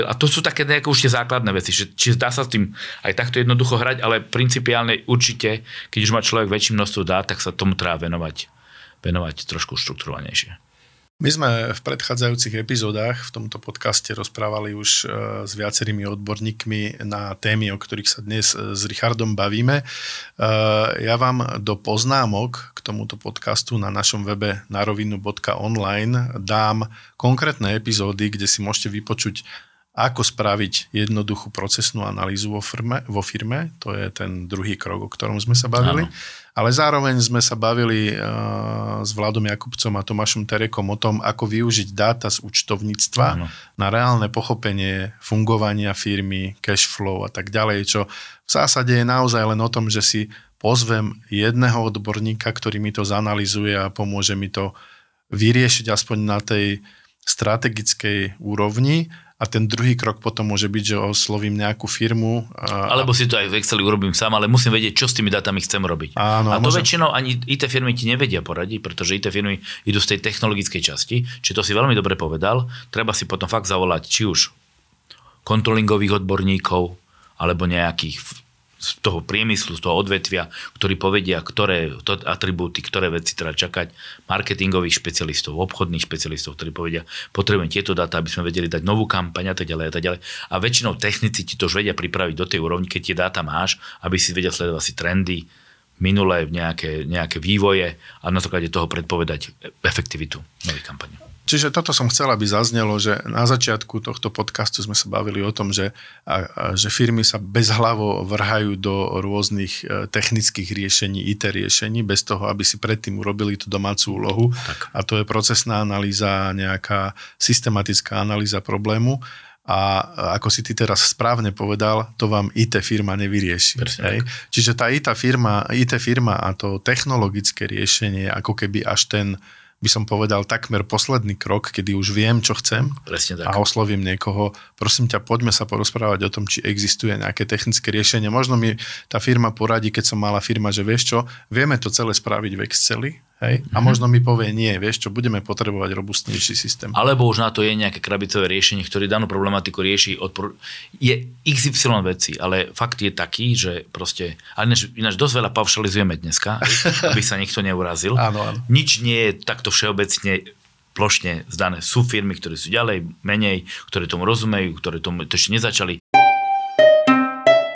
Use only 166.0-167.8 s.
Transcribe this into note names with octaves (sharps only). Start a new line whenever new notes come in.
G5
D#5
C4
E5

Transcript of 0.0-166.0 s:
A to sú také nejaké už tie základné veci. Že, či dá sa s tým aj takto jednoducho hrať, ale principiálne určite, keď už má človek väčšie množstvo dát, tak sa tomu treba venovať, venovať trošku štruktúrovanejšie. My sme v predchádzajúcich epizódach v tomto podcaste rozprávali už e, s viacerými odborníkmi na témy, o ktorých sa dnes e, s Richardom bavíme. E, ja vám do poznámok k tomuto podcastu na našom webe narovinu.online dám konkrétne epizódy, kde si môžete vypočuť ako spraviť jednoduchú procesnú analýzu vo firme, vo firme, to je ten druhý krok, o ktorom sme sa bavili. Áno. Ale zároveň sme sa bavili uh, s Vladom Jakubcom a Tomášom Terekom o tom, ako využiť dáta z účtovníctva Áno. na reálne pochopenie fungovania firmy, cash flow a tak ďalej, čo v zásade je naozaj len o tom, že si pozvem jedného odborníka, ktorý mi to zanalizuje a pomôže mi to vyriešiť aspoň na tej strategickej úrovni a ten druhý krok potom môže byť, že oslovím nejakú firmu. A... Alebo si to aj v Exceli urobím sám, ale musím vedieť, čo s tými datami chcem robiť. Áno, a to môžem... väčšinou ani IT firmy ti nevedia poradiť, pretože IT firmy idú z tej technologickej časti, či to si veľmi dobre povedal, treba si potom fakt zavolať či už kontrolingových odborníkov, alebo nejakých z toho priemyslu, z toho odvetvia, ktorí povedia, ktoré to atribúty, ktoré veci treba čakať, marketingových špecialistov, obchodných špecialistov, ktorí povedia, potrebujeme tieto dáta, aby sme vedeli dať novú kampaň a tak ďalej a tak ďalej. A väčšinou technici ti to už vedia pripraviť do tej úrovni, keď tie dáta máš, aby si vedel sledovať si trendy, minulé nejaké, nejaké vývoje a na základe toho predpovedať efektivitu nových kampaní. Čiže toto som chcel, aby zaznelo, že na začiatku tohto podcastu sme sa bavili o tom, že, a, a, že firmy sa bezhlavo vrhajú do rôznych e, technických riešení, IT riešení, bez toho, aby si predtým urobili tú domácu úlohu. Tak. A to je procesná analýza, nejaká systematická analýza problému. A ako si ty teraz správne povedal, to vám IT firma nevyrieši. hej? Čiže tá IT firma, IT firma a to technologické riešenie, ako keby až ten by som povedal, takmer posledný krok, kedy už viem, čo chcem Presne tak. a oslovím niekoho. Prosím ťa, poďme sa porozprávať o tom, či existuje nejaké technické riešenie. Možno mi tá firma poradí, keď som mala firma, že vieš čo, vieme to celé spraviť v Exceli, Hej? A mhm. možno mi povie, nie, vieš čo, budeme potrebovať robustnejší systém. Alebo už na to je nejaké krabicové riešenie, ktoré danú problematiku rieši. Odpor... Je XY veci, ale fakt je taký, že proste, ale ináč, ináč dosť veľa paušalizujeme dneska, aby sa nikto neurazil. áno, áno. Nič nie je takto všeobecne plošne zdané. Sú firmy, ktoré sú ďalej, menej, ktoré tomu rozumejú, ktoré tomu to ešte nezačali.